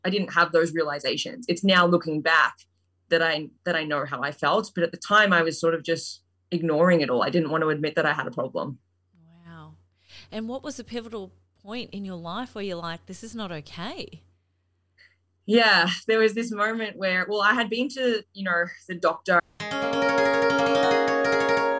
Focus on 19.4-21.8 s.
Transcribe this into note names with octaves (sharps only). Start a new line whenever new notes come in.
G#3
C#4
A#3
C#4
A#4
C#5
G#4
A#4
C#5
A#4
C#4
A#3
C#4
D#4
F#4
G#4
C#5
A#4
G#4
C#5
A#4
C#5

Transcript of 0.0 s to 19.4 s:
I didn't have those realizations. It's now looking back that I that I know how I felt. But at the time I was sort of just ignoring it all. I didn't want to admit that I had a problem. Wow. And what was the pivotal point in your life where you're like, this is not okay? Yeah, there was this moment where, well, I had been to, you know, the doctor.